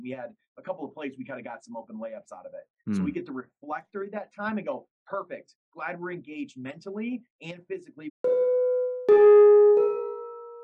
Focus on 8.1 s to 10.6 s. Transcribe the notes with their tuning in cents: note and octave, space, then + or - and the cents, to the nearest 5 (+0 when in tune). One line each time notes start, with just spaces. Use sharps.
B4 +25
G#4 +0
A#4 +20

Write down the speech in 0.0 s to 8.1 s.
We had a couple of plays we kind of got some open layups out of it. Mm. So we hmm. get to reflect during that time and go, perfect. Glad we're engaged mentally and physically.